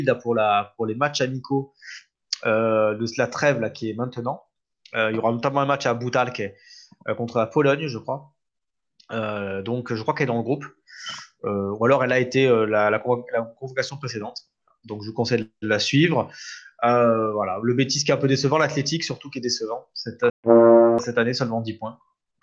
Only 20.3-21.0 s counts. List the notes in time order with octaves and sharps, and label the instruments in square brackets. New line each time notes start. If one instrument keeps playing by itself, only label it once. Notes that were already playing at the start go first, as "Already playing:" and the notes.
[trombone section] A#2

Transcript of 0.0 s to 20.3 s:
pour, les matchs amicaux euh, de la trêve là, qui est maintenant. Euh, il y aura notamment un match à Boutalk euh, contre la Pologne, je crois. Donc, je crois qu'elle est dans le groupe. Ou alors elle a été la, la convocation précédente. Donc je vous conseille de la suivre. Euh, voilà, le Betis qui est un peu décevant, l'Athletic surtout qui est décevant cette,